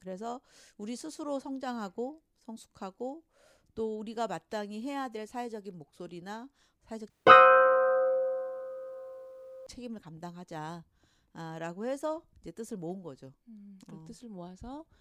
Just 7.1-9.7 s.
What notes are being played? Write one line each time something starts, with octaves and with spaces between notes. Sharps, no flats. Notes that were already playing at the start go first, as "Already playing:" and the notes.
C5 F#5 D#6 E6 G6 A#6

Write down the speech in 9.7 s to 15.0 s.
책임을 감당하자. 아, 라고 해서 이제 뜻을 모은 거죠. 음, 그 어. 뜻을 모아서